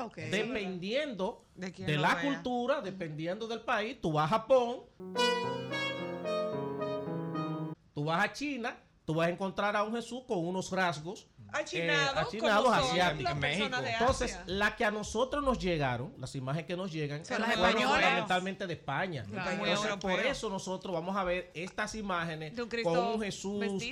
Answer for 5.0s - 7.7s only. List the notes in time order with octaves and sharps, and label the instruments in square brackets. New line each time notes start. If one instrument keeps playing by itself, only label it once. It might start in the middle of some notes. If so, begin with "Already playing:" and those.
Already playing: [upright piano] F#3
[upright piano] A#3 [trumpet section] B4
[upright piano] C3
[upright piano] D#4 [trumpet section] C#5
[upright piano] F3
[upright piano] A3 [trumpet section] D#5
[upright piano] C#3
[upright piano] C#3 [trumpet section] D#5
[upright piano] E3
[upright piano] D#3 [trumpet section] D#5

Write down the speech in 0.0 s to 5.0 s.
Dependiendo De la cultura, dependiendo del país, tú vas a Japón,